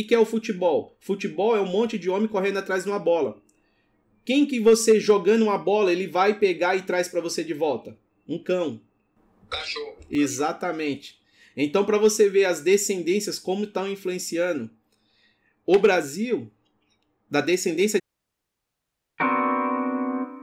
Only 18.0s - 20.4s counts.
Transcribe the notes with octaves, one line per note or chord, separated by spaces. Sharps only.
B3 C4 D4 F#4 A#4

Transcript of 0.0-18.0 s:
que é o futebol? Futebol é um monte de homem correndo atrás de uma bola. Quem que você jogando uma bola ele vai pegar e traz para você de volta? Um cão. Cachorro. Exatamente. Então, para você ver as descendências como estão influenciando o Brasil, da descendência